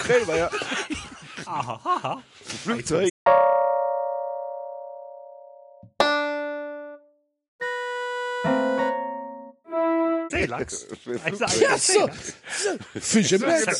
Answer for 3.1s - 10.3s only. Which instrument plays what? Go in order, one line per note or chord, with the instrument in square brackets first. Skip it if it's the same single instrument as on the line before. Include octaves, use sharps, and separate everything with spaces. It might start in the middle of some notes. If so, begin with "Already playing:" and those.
[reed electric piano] C#5 D5 F5 A#5
[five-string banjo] D4
[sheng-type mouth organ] B4 [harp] A#6
[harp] A3 A#3 C4
C#5 A#5
[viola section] E4